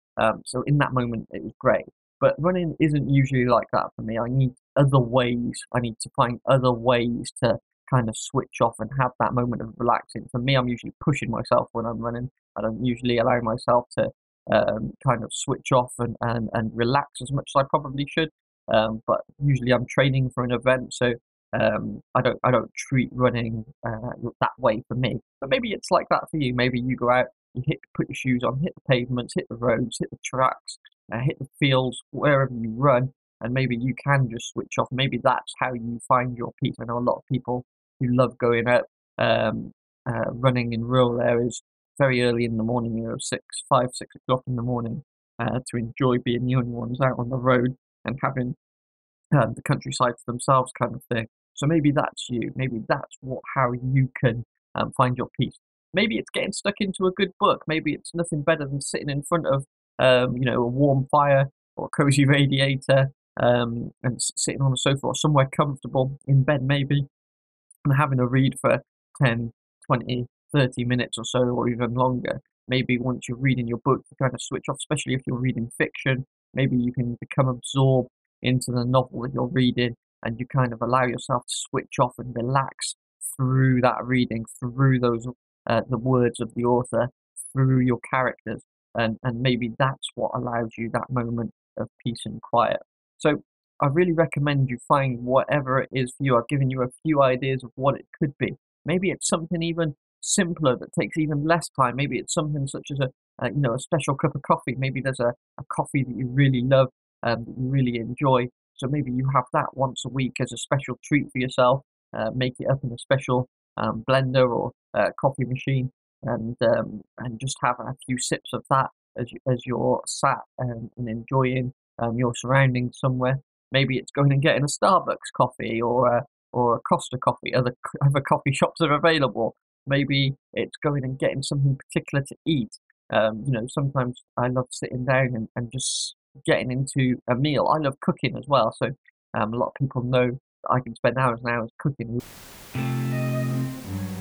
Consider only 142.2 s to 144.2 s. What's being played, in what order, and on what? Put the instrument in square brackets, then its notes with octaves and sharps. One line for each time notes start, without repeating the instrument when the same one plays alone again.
[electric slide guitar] C3 A3
[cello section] D#5
C4
G2 F#3